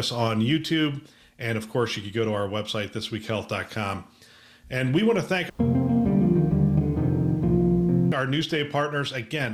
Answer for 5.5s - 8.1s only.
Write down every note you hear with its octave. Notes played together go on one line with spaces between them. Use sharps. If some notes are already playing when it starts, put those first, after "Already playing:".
F2 C3 A#3
C4
A#3
D2 D3 G3
F3
D#3
D#2 D3 G3
D#3
D3
F2 C3 D#3
C2 A#2 F3
C3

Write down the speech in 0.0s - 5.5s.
us on YouTube. And of course, you can go to our website, thisweekhealth.com. And we want to thank